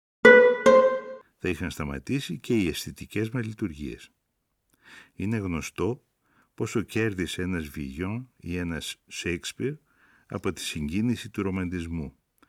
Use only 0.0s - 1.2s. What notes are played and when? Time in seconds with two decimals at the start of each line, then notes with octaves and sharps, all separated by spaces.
0.25 B4
0.66 C5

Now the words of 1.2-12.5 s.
θα είχαν σταματήσει και οι αισθητικές μας λειτουργίες. Είναι γνωστό πόσο κέρδισε ένας Βιγιόν ή ένας Σέξπιρ από τη συγκίνηση του ρομαντισμού,